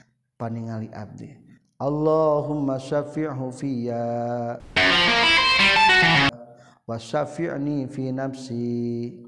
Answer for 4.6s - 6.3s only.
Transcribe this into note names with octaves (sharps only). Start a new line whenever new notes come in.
F#2
F3
A#3
E4
C5
G3
A5
F#4
E3
C#3